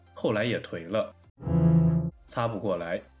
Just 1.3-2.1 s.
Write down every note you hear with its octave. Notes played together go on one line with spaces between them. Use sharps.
E2 C#3 E3 F3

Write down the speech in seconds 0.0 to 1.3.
后来也颓了，